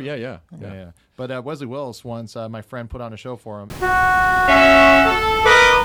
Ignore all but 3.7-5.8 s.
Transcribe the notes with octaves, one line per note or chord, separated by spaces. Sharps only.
F#4
C#4 E5
A4
A#4 B4 D#5 D6